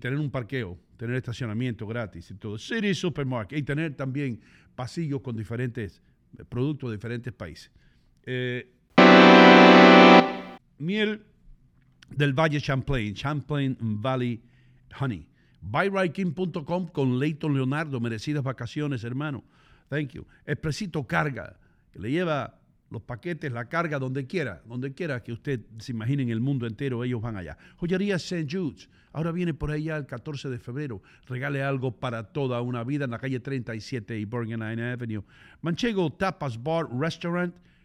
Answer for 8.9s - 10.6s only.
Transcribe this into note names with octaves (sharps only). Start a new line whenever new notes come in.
F#3 B3 C4 D4 E4 G4